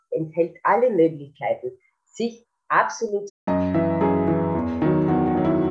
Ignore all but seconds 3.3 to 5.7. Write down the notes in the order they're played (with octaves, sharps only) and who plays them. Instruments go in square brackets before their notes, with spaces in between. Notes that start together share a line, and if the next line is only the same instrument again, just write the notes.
[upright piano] F#2 D#5
E3 E5
F#2 G#4
E3
E2
D#3 F#3
E2 F#4
F#4
D#3 F#3
E4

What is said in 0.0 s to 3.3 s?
enthält alle Möglichkeiten, sich absolut